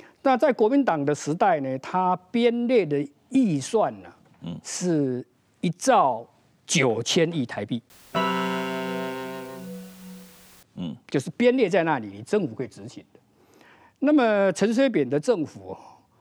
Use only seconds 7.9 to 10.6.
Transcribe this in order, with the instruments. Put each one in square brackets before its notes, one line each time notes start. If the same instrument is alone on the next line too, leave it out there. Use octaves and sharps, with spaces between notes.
[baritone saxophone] C3 [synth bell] F#3 B4 F7 [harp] E5 B5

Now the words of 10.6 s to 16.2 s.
嗯，就是编列在那里，你政府可以执行的。那么陈水扁的政府，